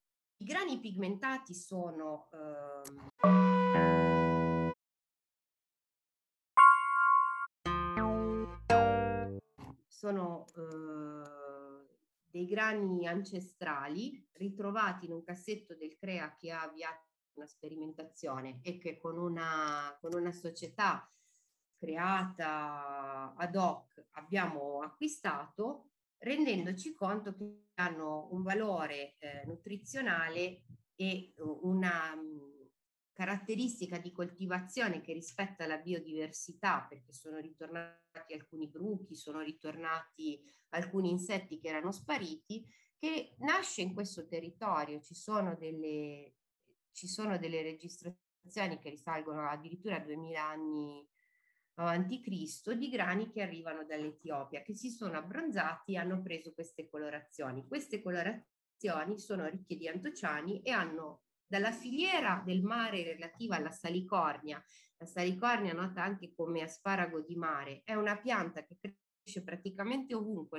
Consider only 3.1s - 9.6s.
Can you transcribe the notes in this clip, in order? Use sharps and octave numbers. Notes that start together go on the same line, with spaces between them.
F#3 B4
E2
C6 C#6 F6
D2 F3
A1 A3
G2 A#3